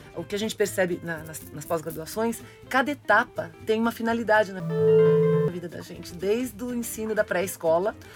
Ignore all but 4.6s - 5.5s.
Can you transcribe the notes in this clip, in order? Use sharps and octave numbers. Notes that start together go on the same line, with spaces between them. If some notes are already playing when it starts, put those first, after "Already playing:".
Already playing: E3 D5
A4
A2
A#4
C5
D3 B4
C5
D3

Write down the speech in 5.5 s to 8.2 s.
vida da gente, desde o ensino da pré-escola